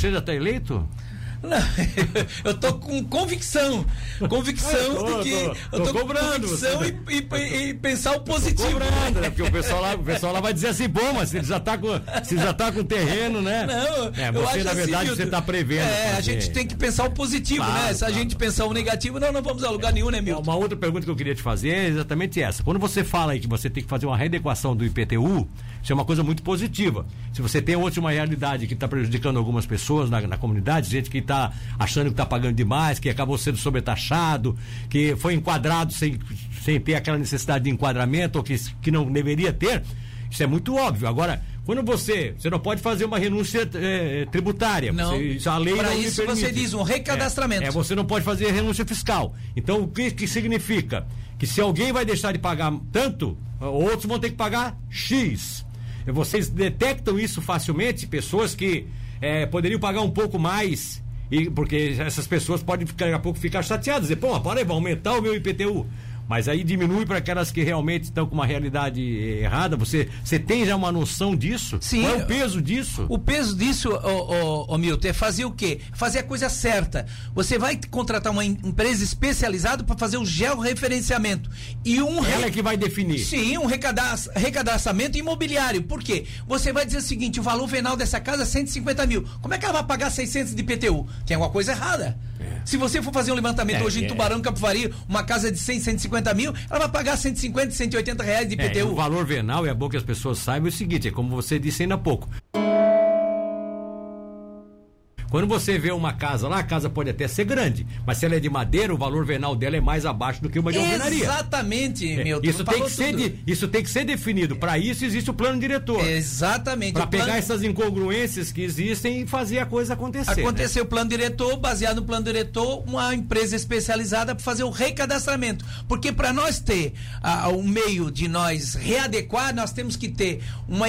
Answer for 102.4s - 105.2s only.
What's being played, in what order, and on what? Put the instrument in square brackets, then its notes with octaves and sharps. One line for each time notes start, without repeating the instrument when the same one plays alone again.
[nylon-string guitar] G#3 A3 D4 E4